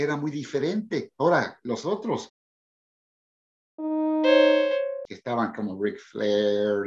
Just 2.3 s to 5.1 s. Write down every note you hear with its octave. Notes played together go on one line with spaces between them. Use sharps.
D#4
C5 C#5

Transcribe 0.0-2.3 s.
era muy diferente. Ahora, los otros